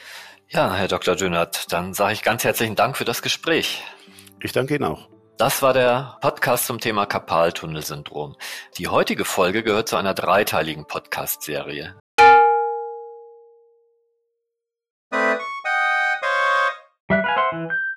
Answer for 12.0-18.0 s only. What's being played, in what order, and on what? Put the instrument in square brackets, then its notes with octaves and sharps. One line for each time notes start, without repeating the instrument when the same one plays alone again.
[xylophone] A#4 G#5 F6 A6 D7
[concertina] A3 C4 B4 D5 E5 D#6
C#6
D#5 F#5 G5 D#6
C5 C#5 D#5 F5 C#6 D#6
[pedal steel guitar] G3 E5 F#6
B4 F5 G#5
C5 E5 F#5 C6
E3
G6